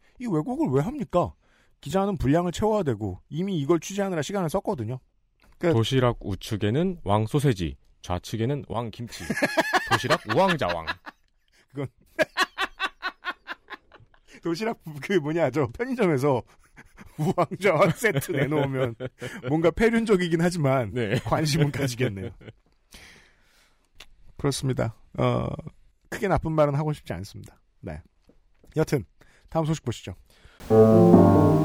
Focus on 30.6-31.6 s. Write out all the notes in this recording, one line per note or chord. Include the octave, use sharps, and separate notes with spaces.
A2
F3
G2
D#3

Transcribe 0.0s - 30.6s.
이 왜곡을 왜 합니까? 기자는 분량을 채워야 되고 이미 이걸 취재하느라 시간을 썼거든요. 끝. 도시락 우측에는 왕 소세지, 좌측에는 왕 김치. 도시락 우왕좌왕. 도시락 그 뭐냐 저 편의점에서 우왕좌왕 세트 내놓으면 뭔가 폐륜적이긴 하지만 네. 관심은 가지겠네요. 그렇습니다. 어, 크게 나쁜 말은 하고 싶지 않습니다. 네. 여튼 다음 소식 보시죠.